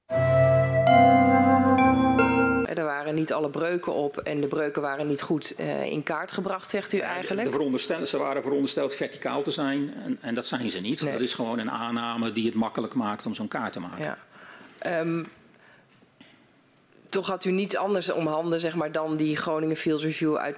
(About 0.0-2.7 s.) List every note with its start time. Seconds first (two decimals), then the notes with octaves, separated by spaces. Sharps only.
0.10 F#2 C3 E5
0.87 G2 B3 C4 F5
1.78 E2 A#2 G5
2.19 A#4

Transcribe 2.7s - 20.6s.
Hè, er waren niet alle breuken op en de breuken waren niet goed uh, in kaart gebracht, zegt u eigenlijk? De, de ze waren verondersteld verticaal te zijn en, en dat zijn ze niet. Nee. Dat is gewoon een aanname die het makkelijk maakt om zo'n kaart te maken. Ja. Um, toch had u niets anders om handen zeg maar, dan die Groningen Field Review uit